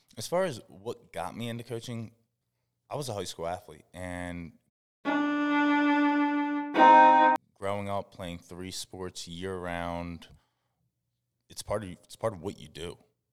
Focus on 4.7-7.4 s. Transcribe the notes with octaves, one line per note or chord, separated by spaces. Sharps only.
D4
C4 D#4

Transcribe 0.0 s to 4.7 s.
as far as what got me into coaching, I was a high school athlete, and